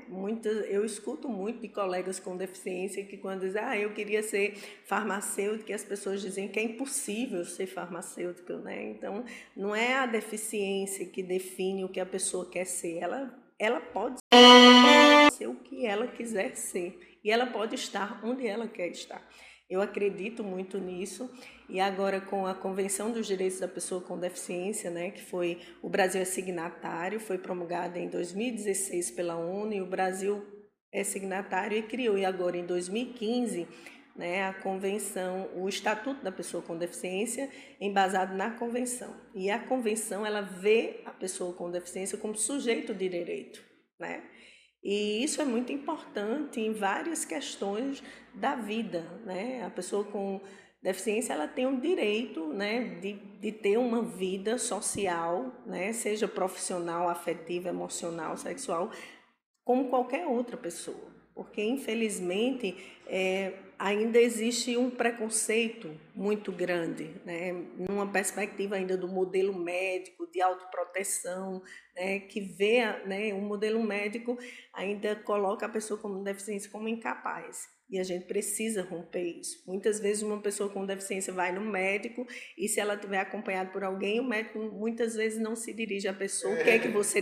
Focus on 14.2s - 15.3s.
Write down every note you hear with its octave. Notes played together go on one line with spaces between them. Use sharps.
B3
D4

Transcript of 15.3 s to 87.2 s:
ser o que ela quiser ser e ela pode estar onde ela quer estar. Eu acredito muito nisso e agora com a Convenção dos Direitos da Pessoa com Deficiência, né, que foi o Brasil é signatário, foi promulgada em 2016 pela ONU e o Brasil é signatário e criou, e agora em 2015, né, a convenção, o Estatuto da Pessoa com Deficiência, embasado na convenção. E a convenção, ela vê a pessoa com deficiência como sujeito de direito, né? E isso é muito importante em várias questões da vida, né? A pessoa com deficiência ela tem o direito né, de, de ter uma vida social, né, seja profissional, afetiva, emocional, sexual, como qualquer outra pessoa. Porque, infelizmente, é, ainda existe um preconceito muito grande, né, numa perspectiva ainda do modelo médico, de autoproteção, né, que vê né, o modelo médico ainda coloca a pessoa com deficiência como incapaz. E a gente precisa romper isso. Muitas vezes uma pessoa com deficiência vai no médico e se ela tiver acompanhado por alguém, o médico muitas vezes não se dirige à pessoa, o que é que você